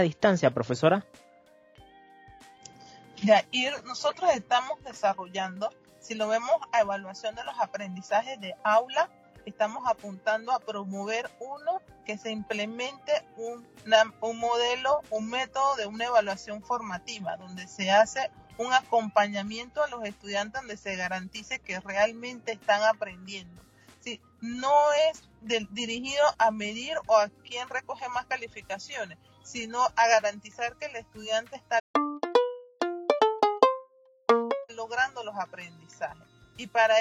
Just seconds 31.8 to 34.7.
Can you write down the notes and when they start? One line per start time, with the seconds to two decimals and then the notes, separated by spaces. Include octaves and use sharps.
31.95 D4
32.23 F4
32.35 B4
32.81 F4
33.10 D5
33.22 A4
33.43 G#4
33.63 C5
34.29 A#3
34.51 C#5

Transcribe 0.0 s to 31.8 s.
distancia, profesora. Nosotros estamos desarrollando, si lo vemos a evaluación de los aprendizajes de aula, estamos apuntando a promover uno que se implemente un, un modelo, un método de una evaluación formativa, donde se hace un acompañamiento a los estudiantes donde se garantice que realmente están aprendiendo. Sí, no es dirigido a medir o a quién recoge más calificaciones, sino a garantizar que el estudiante está